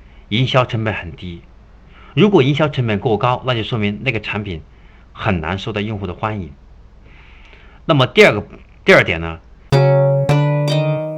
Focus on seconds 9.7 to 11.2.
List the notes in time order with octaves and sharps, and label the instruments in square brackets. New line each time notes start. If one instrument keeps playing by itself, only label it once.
[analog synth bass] C#3 [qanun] F#3 C#4 D6
[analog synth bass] D3 [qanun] D4 B4
[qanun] D#3 D#5 D6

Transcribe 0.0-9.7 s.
营销成本很低。如果营销成本过高，那就说明那个产品很难受到用户的欢迎。那么第二个第二点呢，